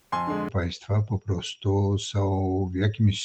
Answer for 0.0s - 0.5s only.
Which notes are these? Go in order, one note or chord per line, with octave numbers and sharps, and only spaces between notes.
F2 G#5 C6
D3 G#3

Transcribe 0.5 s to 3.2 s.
Państwa po prostu są w jakimś